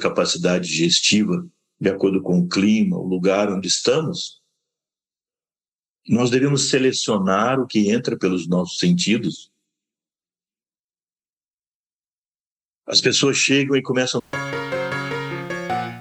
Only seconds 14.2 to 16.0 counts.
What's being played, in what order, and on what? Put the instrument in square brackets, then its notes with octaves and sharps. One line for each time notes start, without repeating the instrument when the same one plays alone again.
[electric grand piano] C#3 C#5
C#3 A#4
F#3 C5
C#3 C#5
C#3 A#4
F3
F3 C#5
A#2 F#5